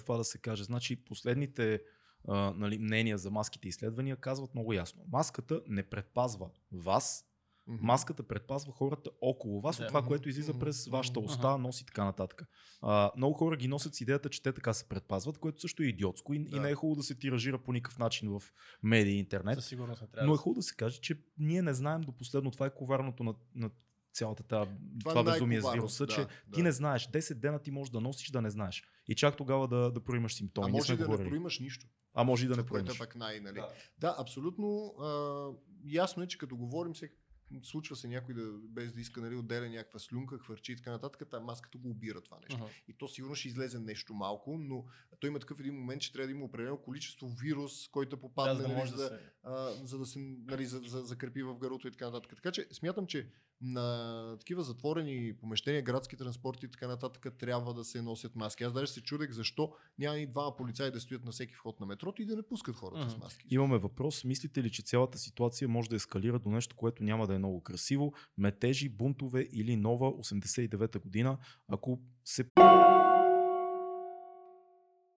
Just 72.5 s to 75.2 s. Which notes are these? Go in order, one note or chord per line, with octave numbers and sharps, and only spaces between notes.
F#4 F5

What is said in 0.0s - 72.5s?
това да се каже. Значи последните а, нали, мнения за маските и изследвания казват много ясно. Маската не предпазва вас, Мгм. маската предпазва хората около вас Да. от това, което излиза през вашата уста, нос и така нататък. А, много хора ги носят с идеята, че те така се предпазват, което също е идиотско и, Да. и не е хубаво да се тиражира по никакъв начин в медии и интернет. Със сигурност не трябва. Но е хубаво да се каже, че ние не знаем до последно. Това е коварното на, на цялата тази, това, Това е безумие с вируса, да, че да. ти не знаеш. 10 дена ти можеш да носиш, да не знаеш. И чак тогава да, да проимаш симптоми. А може да не говорили. проимаш нищо. А може и да не е проимаш. пък най, нали? Да. Да, абсолютно. А, ясно е, че като говорим, се, случва се някой да, без да иска нали, отделя някаква слюнка, хвърчи и така нататък, та маската го убира това нещо. Ага. И то сигурно ще излезе нещо малко, но той има такъв един момент, че трябва да има определено количество вирус, който да попадне, Да, за да нали, за, да да, се... а, за да се нали, за, за, закрепи в гърлото и така нататък. Така че смятам, че на такива затворени помещения, градски транспорти и така нататък трябва да се носят маски. Аз даже се чудех защо няма и двама полицаи да стоят на всеки вход на метрото и да не пускат хората с Мгм. маски. Имаме въпрос. Мислите ли, че цялата ситуация може да ескалира до нещо, което няма да е много красиво? Метежи, бунтове или нова 89-та година, ако се